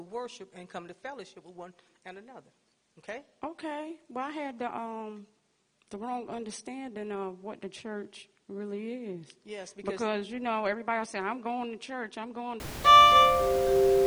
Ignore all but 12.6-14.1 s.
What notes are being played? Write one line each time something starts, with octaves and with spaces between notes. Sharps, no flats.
D5 F5
C5
G4
G4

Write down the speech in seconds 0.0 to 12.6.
worship and come to fellowship with one and another, okay? Okay. Well, I had the, um, the wrong understanding of what the church really is. Yes, because, Because, you know, everybody say, I'm going to church, I'm going